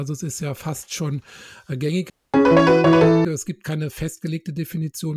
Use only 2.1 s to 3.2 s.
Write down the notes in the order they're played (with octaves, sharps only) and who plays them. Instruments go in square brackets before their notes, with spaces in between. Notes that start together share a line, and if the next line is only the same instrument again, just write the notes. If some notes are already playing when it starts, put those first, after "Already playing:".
[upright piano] C#4 [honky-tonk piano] G#4
[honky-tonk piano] B4
[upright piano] E3
[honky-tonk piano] C#5
[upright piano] F#4 [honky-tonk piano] B4
[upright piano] E3 [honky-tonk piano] C#5
[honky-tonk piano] B4
[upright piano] E3 [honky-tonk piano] A4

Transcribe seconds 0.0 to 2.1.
Also es ist ja fast schon äh, gängig.